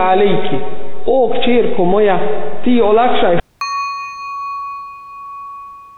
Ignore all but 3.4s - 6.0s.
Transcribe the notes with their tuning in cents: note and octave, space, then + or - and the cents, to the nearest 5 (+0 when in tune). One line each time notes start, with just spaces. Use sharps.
C#6 +15